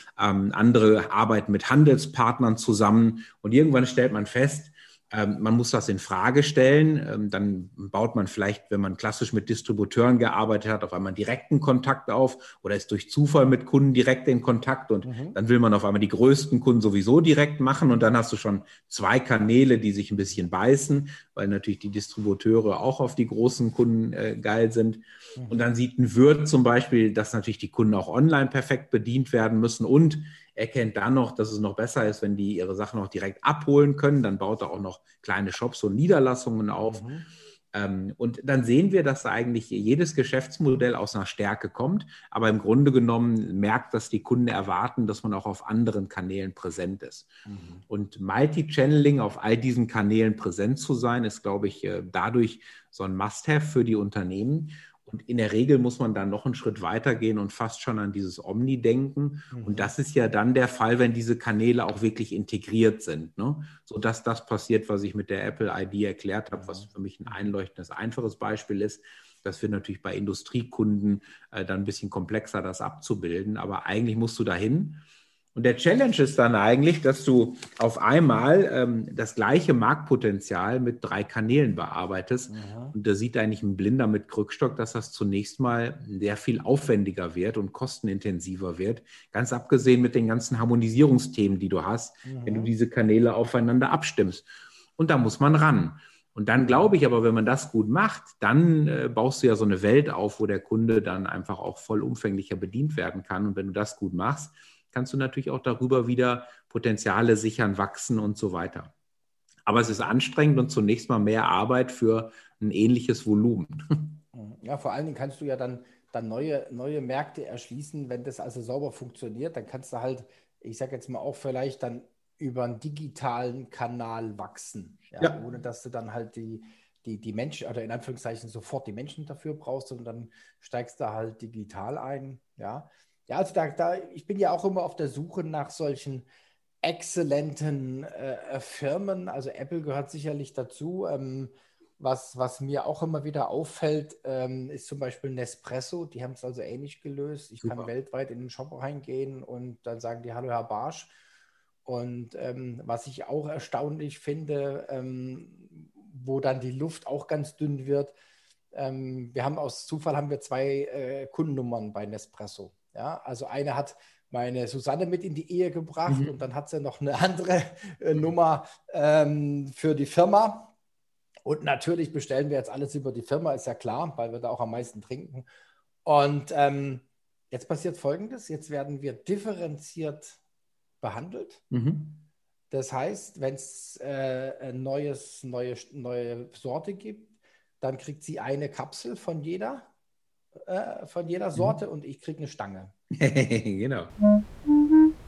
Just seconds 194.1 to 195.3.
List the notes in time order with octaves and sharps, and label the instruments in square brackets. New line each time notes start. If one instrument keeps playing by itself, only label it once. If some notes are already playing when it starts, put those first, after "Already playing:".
[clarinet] G#3
D4
D#4